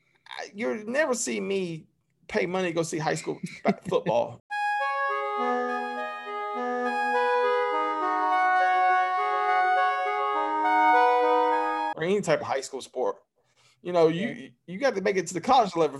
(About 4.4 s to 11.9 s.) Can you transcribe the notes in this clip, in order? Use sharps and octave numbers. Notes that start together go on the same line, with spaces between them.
G#5
C#5
G#4
B3
G#5
D#5
G#4
B3
G#5
B4
G#4
D#4
F#4
F#5
C#5
F#4
G#4
F#5
C#5
G#4
D#4
F#5
B4
D#4
G#5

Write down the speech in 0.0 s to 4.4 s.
you'll never see me pay money to go see high school football